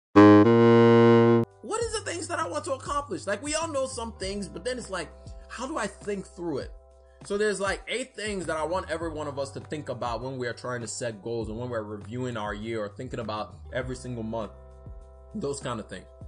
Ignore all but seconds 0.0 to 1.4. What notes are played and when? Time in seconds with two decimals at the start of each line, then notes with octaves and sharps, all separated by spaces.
0.16 G#2
0.44 A#2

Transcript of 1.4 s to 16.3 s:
what is the things that I want to accomplish? Like we all know some things, but then it's like, how do I think through it? So there's like eight things that I want every one of us to think about when we're trying to set goals and when we're reviewing our year or thinking about every single month. Those kind of things.